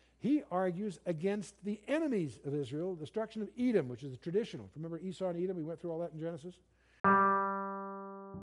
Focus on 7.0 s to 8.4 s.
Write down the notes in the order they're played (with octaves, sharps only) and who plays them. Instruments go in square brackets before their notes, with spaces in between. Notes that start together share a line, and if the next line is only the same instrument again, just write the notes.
[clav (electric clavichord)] G3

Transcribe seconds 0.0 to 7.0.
he argues against the enemies of Israel, the destruction of Edom, which is the traditional. Remember Esau and Edom? We went through all that in Genesis.